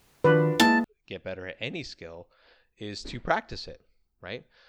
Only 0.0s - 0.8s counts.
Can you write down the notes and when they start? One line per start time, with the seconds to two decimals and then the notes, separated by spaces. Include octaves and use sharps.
0.24 D#3 F3 D4 F#4 B4
0.60 G#3 A#3 E4 A5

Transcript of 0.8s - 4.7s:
get better at any skill is to practice it, right?